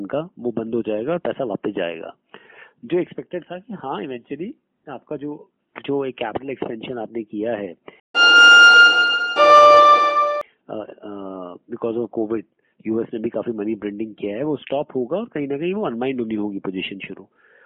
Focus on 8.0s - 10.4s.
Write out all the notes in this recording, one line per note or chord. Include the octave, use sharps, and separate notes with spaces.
F6
D5